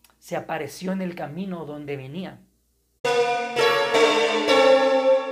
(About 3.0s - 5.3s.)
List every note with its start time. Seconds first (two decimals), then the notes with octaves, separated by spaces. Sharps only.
3.05 A#3
3.56 A#3 A4 C#5
3.94 G#3 A3 D4
4.48 C4 A4 C#5